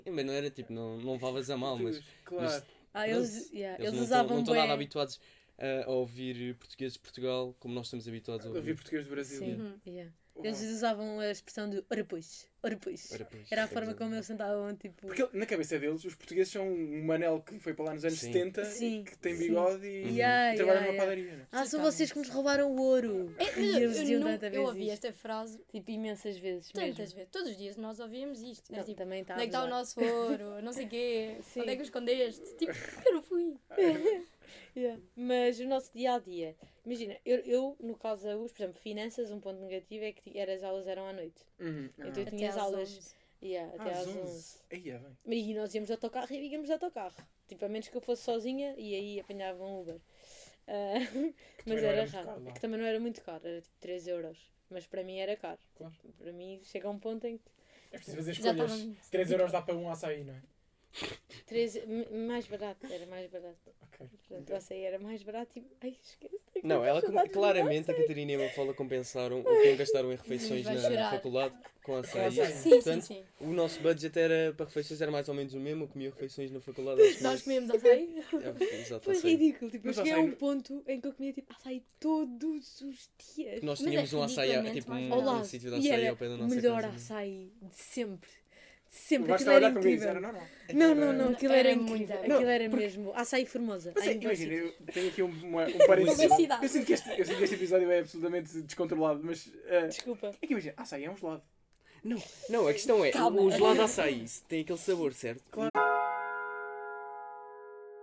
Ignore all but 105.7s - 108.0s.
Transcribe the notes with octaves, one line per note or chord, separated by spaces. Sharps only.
G#4 B4 F5